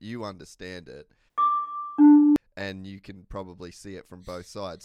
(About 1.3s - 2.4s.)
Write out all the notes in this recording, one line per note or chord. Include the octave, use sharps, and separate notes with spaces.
D6
D4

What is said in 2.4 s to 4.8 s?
and you can probably see it from both sides.